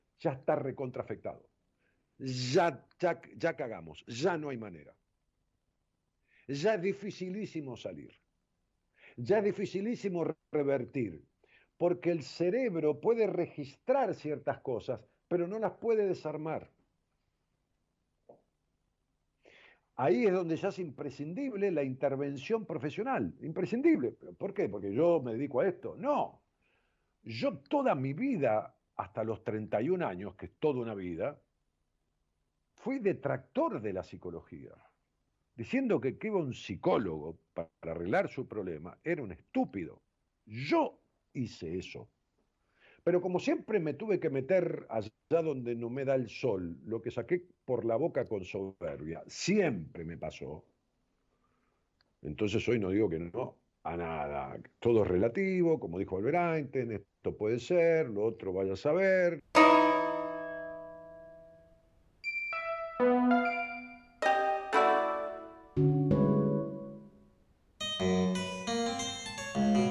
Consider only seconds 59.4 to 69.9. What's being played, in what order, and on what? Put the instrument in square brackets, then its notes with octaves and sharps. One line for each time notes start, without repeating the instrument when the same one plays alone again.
[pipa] E3 D#4 E4
[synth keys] D7
E5
B3
F5
D7
[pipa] G4 D#5
A3 E4 F#4 D5
[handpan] D3 C#4 F#4
G3 G#3 E4 B4 C#5
[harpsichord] D#5
F#2
B4
A#3
C4
C5
A5
C#5
C#2
B2